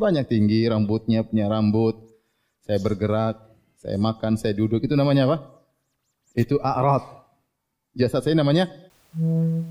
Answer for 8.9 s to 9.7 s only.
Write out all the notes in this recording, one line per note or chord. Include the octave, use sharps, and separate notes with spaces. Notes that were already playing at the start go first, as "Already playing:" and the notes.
E3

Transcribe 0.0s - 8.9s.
banyak tinggi, rambutnya punya rambut. Saya bergerak, saya makan, saya duduk. Itu namanya apa? Itu a'rad. Jasad saya namanya